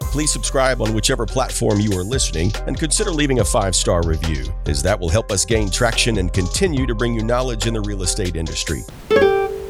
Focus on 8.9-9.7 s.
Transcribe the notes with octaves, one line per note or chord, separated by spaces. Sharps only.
A4
C#5
G4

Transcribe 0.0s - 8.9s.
Please subscribe on whichever platform you are listening and consider leaving a five star review, as that will help us gain traction and continue to bring you knowledge in the real estate industry.